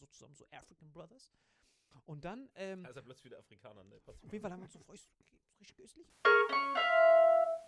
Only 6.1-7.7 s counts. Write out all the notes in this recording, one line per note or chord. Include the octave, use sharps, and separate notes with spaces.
G#4 A#4 C#6 F6
C#4 C#6
F4 E5 F5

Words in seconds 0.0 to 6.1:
so zusammen so African Brothers. Und dann, ähm, Er ja plötzlich wieder Afrikaner, ne? Auf jeden Fall haben wir uns so so richtig göstlich.